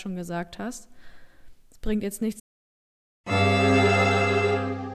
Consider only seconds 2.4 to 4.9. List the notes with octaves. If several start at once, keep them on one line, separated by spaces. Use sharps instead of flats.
G2 C4 G4 G#4 F5 E6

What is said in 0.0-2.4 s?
schon gesagt hast. Es bringt jetzt nichts,